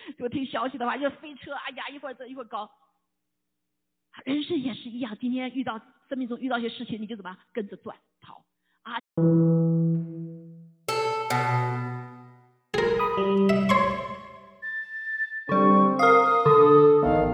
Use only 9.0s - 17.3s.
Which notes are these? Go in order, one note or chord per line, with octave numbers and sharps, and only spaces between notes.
E3
A4
B2
G#4 A#4
B5 D#6
G3
E5
C#5 C6 C#6
A6
D3 G3 C4 C#6
A#4 F5 D#6
D3 A4
A1 E2 D#3 F5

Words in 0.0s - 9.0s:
如果听消息的话，就飞车，哎呀，一会儿这一会儿高。人生也是一样，今天遇到生命中遇到一些事情，你就怎么跟着转啊？